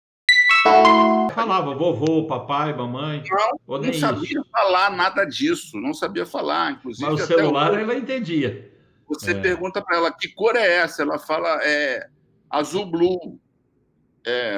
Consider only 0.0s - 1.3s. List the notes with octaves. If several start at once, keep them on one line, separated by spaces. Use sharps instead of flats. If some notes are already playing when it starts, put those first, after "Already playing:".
B6
C#6 E6
A3 E4 F#4
C6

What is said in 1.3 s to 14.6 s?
falava, vovô, papai, mamãe. Não, não sabia isso. falar nada disso, não sabia falar, inclusive. Mas o celular o... ela entendia. Você é. pergunta para ela que cor é essa, ela fala é azul blue, é,